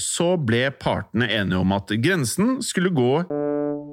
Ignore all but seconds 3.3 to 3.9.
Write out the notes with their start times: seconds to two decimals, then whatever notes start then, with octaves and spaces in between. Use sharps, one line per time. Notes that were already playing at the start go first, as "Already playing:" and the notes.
Already playing: D3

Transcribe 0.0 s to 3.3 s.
så ble partene enige om at grensen skulle gå